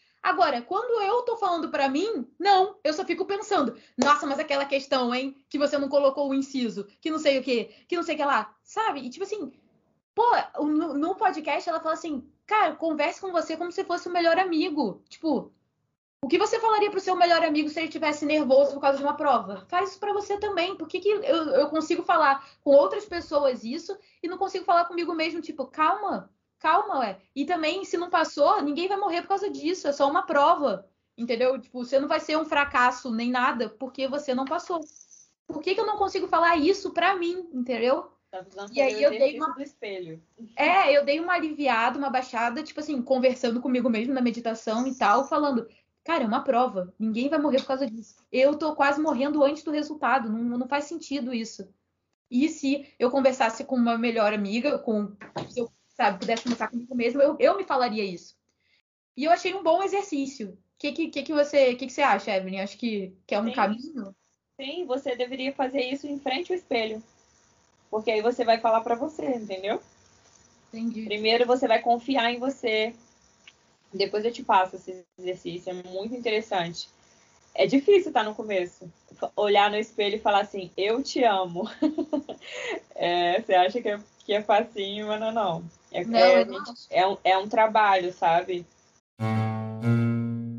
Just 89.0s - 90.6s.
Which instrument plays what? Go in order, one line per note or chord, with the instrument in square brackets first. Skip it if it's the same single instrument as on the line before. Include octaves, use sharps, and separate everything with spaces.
[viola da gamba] A2
A#2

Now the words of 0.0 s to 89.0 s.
Agora, quando eu tô falando para mim, não, eu só fico pensando, nossa, mas aquela questão, hein, que você não colocou o inciso, que não sei o que, que não sei o que lá, sabe? E tipo assim, pô, no, no podcast ela fala assim, cara, converse com você como se fosse o melhor amigo. Tipo, o que você falaria pro seu melhor amigo se ele estivesse nervoso por causa de uma prova? Faz isso para você também. Por que, que eu, eu, consigo falar com outras pessoas isso e não consigo falar comigo mesmo? Tipo, calma, calma, ué. E também, se não passou, ninguém vai morrer por causa disso. É só uma prova. Entendeu? Tipo, você não vai ser um fracasso nem nada porque você não passou. Por que, que eu não consigo falar isso pra mim? Entendeu? E aí eu dei uma do espelho. É, eu dei uma aliviada, uma baixada, tipo assim, conversando comigo mesmo na meditação e tal, falando, cara, é uma prova, ninguém vai morrer por causa disso. Eu tô quase morrendo antes do resultado, não, não faz sentido isso. E se eu conversasse com uma melhor amiga, com se eu sabe, pudesse conversar comigo mesmo, eu, eu me falaria isso. E eu achei um bom exercício. O que, que, que, você, que, que você acha, Evelyn? Acho que, que é um Sim. caminho? Sim, você deveria fazer isso em frente ao espelho. Porque aí você vai falar para você, entendeu? Entendi. Primeiro você vai confiar em você. Depois eu te passo esse exercício, é muito interessante. É difícil estar tá no começo. Olhar no espelho e falar assim, eu te amo. é, você acha que é, que é facinho, mas não, não. É, não, é, é, um, é um trabalho, sabe?